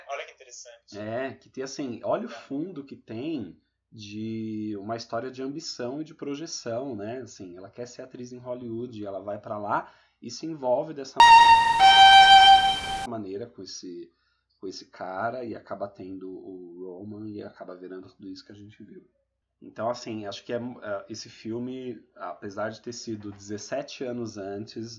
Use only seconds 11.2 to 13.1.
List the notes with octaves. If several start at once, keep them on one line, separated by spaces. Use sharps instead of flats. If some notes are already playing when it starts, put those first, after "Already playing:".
Already playing: A#5
G5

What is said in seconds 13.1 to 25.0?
maneira com esse com esse cara e acaba tendo o Roman e acaba virando tudo isso que a gente viu. Então, assim, acho que é, é, esse filme, apesar de ter sido 17 anos antes